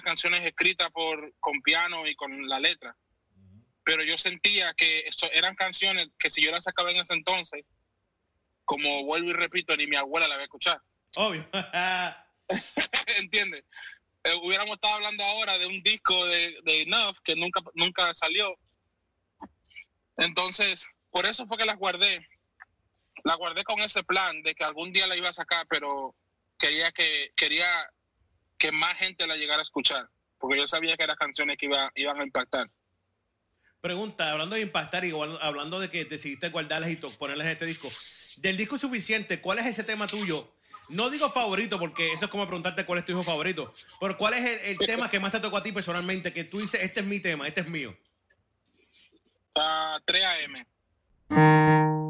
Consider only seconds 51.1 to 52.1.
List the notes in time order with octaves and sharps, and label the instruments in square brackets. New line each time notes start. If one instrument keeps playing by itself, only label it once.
[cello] D#3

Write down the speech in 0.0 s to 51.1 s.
canciones escritas por, con piano y con la letra. Pero yo sentía que eso eran canciones que si yo las sacaba en ese entonces, como vuelvo y repito, ni mi abuela la va a escuchar. Obvio. ¿Entiendes? Eh, hubiéramos estado hablando ahora de un disco de, de Enough que nunca, nunca salió. Entonces, por eso fue que las guardé. Las guardé con ese plan de que algún día la iba a sacar, pero quería que, quería que más gente la llegara a escuchar. Porque yo sabía que eran canciones que iba, iban a impactar. Pregunta, hablando de impactar y igual- hablando de que decidiste guardarlas y ponerlas en este disco. Del disco suficiente, ¿cuál es ese tema tuyo? No digo favorito, porque eso es como preguntarte cuál es tu hijo favorito. Pero ¿cuál es el, el tema que más te tocó a ti personalmente? Que tú dices, este es mi tema, este es mío. Ah, 3 AM.